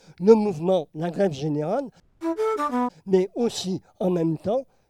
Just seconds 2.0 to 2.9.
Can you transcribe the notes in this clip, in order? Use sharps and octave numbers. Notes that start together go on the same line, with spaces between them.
E4
A4
D4
B3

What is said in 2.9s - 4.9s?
mais aussi en même temps